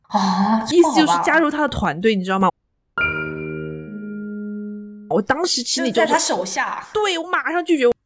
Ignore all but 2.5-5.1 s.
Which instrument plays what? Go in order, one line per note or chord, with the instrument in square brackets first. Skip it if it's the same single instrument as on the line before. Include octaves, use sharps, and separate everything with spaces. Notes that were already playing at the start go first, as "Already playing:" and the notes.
[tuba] D#2 [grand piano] F6 D7
[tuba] G#3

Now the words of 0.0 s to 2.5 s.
哦，意思就是加入入他的团队，你知道吗？